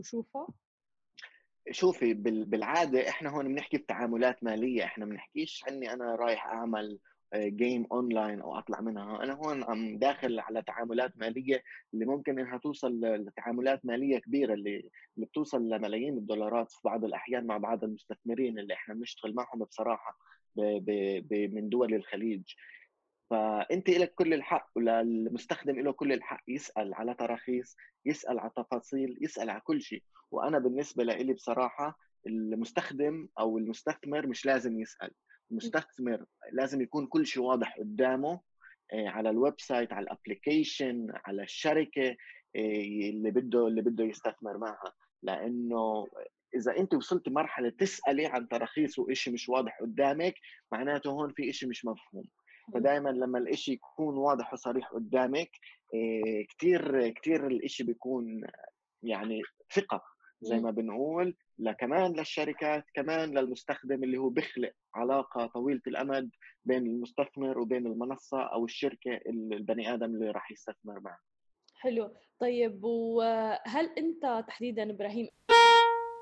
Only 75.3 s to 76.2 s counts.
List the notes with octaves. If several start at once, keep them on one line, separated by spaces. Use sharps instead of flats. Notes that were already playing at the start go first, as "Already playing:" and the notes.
A#4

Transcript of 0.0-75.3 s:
وشوفها؟ شوفي بالعادة إحنا هون بنحكي بتعاملات مالية إحنا بنحكيش إني أنا رايح أعمل game online أو أطلع منها. أنا هون عم داخل على تعاملات مالية اللي ممكن إنها توصل لتعاملات مالية كبيرة اللي اللي بتوصل لملايين الدولارات في بعض الأحيان مع بعض المستثمرين اللي إحنا بنشتغل معهم بصراحة ب ب ب من دول الخليج. فأنت لك كل الحق وللمستخدم له كل الحق يسأل على تراخيص يسأل على تفاصيل يسأل على كل شيء. وأنا بالنسبة لي بصراحة المستخدم أو المستثمر مش لازم يسأل. المستثمر لازم يكون كل شيء واضح قدامه آه، على ال website على ال application على الشركة آه، اللي بده اللي بده يستثمر معها. لأنه إذا أنت وصلت مرحلة تسألي عن تراخيص وإشي مش واضح قدامك معناته هون في إشي مش مفهوم. فدائما لما الإشي يكون واضح وصريح قدامك آه، كثير كثير الإشي بيكون يعني ثقة زي ما بنقول. كمان للشركات كمان للمستخدم اللي هو بيخلق علاقة طويلة الأمد بين المستثمر وبين المنصة أو الشركة البني آدم اللي راح يستثمر معه. حلو. طيب وهل أنت تحديدا إبراهيم